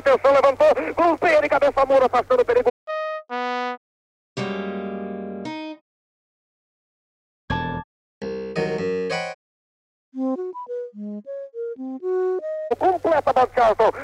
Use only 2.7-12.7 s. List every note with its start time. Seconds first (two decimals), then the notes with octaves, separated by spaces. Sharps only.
2.88 D#5
3.31 B3
4.37 F#2 G3 G#3 A#3
5.45 D#4
7.50 E1 F2 A5 D6 G#6
8.22 C2
8.56 C2 D#3 F#3 D#5
8.79 F#2
9.10 C5 C#5 D#5 F#5 G5 B5
10.14 C4
10.37 F#4
10.54 B5
10.68 B4
10.94 G#3
11.26 C#5
11.55 A#4
11.77 C4
12.01 F#4
12.41 D#5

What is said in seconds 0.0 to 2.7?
Atenção, levantou. Golpeia de cabeça muro, afastando o perigo.